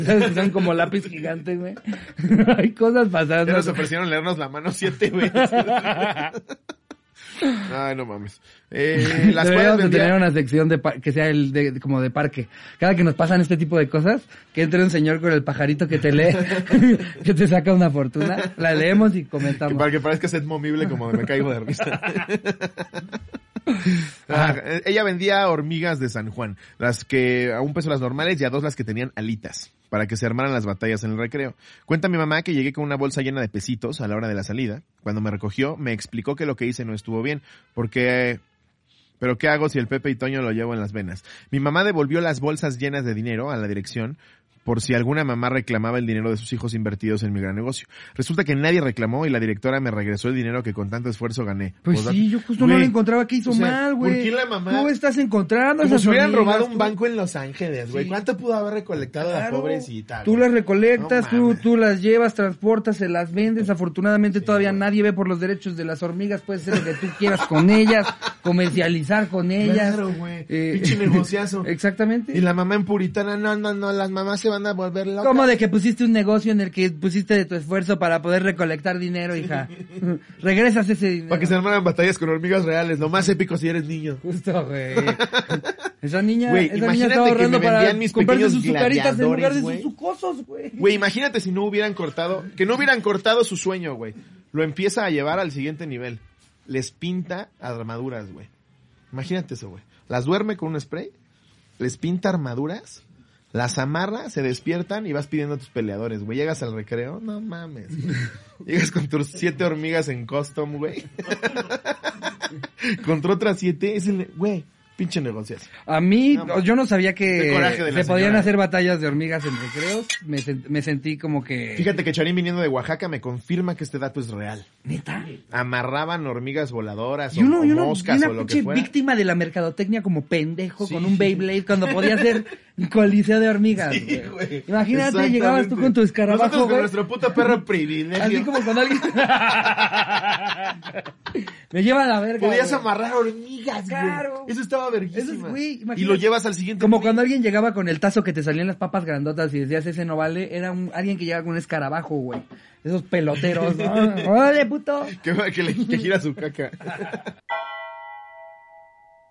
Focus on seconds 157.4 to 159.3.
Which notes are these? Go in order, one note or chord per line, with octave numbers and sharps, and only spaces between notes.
E5 G#5 A#5 B6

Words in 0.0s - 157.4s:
¿Sabes? Que son como lápiz gigante, güey. Hay cosas pasando. nos ofrecieron leernos la mano siete veces. Ay, no mames. Eh, las Deberíamos de tener una sección de que sea el de, como de parque. Cada que nos pasan este tipo de cosas, que entre un señor con el pajarito que te lee, que te saca una fortuna, la leemos y Que comentamos. para que parezca ser movible como de me caigo de risa. Ah, eh, ella vendía hormigas de San Juan, las que a un peso las normales y a dos las que tenían alitas, para que se armaran las batallas en el recreo. Cuenta mi mamá que llegué con una bolsa llena de pesitos a la hora de la salida. Cuando me recogió, me explicó que lo que hice no estuvo bien, porque... Pero ¿qué hago si el Pepe y Toño lo llevo en las venas? Mi mamá devolvió las bolsas llenas de dinero a la dirección, por si alguna mamá reclamaba el dinero de sus hijos invertidos en mi gran negocio. Resulta que nadie reclamó y la directora me regresó el dinero que con tanto esfuerzo gané. Pues Postdata. sí, yo justo no Güey, lo encontraba que hizo o sea, mal, güey. ¿por qué la mamá- Tú estás encontrando Como si hubieran robado un banco en Los Ángeles, güey. Sí. ¿Cuánto pudo haber recolectado la Claro. pobrecita? Tú las recolectas, No tú, tú las llevas, transportas, se las vendes. Afortunadamente todavía nadie ve por los derechos de las hormigas. Puedes hacer lo que tú quieras con ellas, comercializar con ellas. Claro, güey. Eh, Pinche negociazo. Exactamente. Y la mamá en puritana, no, no, no, las mamás se van a volver locas. ¿Cómo de que pusiste un negocio en el que pusiste de tu esfuerzo para poder recolectar dinero, hija? Regresas ese dinero. Para que se armaran batallas con hormigas reales, lo más épico si eres niño. Justo, güey. Esa niña, Güey, esa niña que me para vendían mis comprarse pequeños sus sucaritas en lugar de gladiadores, sus güey. sucosos, güey. Güey, imagínate si no hubieran cortado, que no hubieran cortado su sueño, güey. Lo empieza a llevar al siguiente nivel. Les pinta armaduras, güey. Imagínate eso, güey. Las duerme con un spray, les pinta armaduras, las amarra, se despiertan y vas pidiendo a tus peleadores, güey. Llegas al recreo, no mames. güey. Llegas con tus siete hormigas en custom, güey. Contra otras siete, es el, güey, pinche negociazo. A mí, No, yo no sabía que se podían señora. hacer batallas de hormigas en recreos. Me, me sentí como que... Fíjate que Charín viniendo de Oaxaca me confirma que este dato es real. ¿Neta? Amarraban hormigas voladoras Y uno, o, y o uno, y moscas una o lo que pinche fuera. víctima de la mercadotecnia como pendejo Sí. con un Beyblade cuando podía ser coliseo de hormigas. Sí, güey. güey. Imagínate, llegabas tú con tu escarabajo, Nosotros con güey. nuestro puto perro privilegio. Así como cuando alguien... me lleva a la verga. Podías güey. amarrar hormigas, güey. Claro. Eso estaba verguísima. Eso es, güey, imagínate. y lo llevas al siguiente Como cuando alguien llegaba con el tazo que te salían las papas grandotas y decías ese no vale, era un, alguien que llegaba con un escarabajo, güey. Esos peloteros, ¿no? ¡Órale, puto! Que, que le que gira su caca.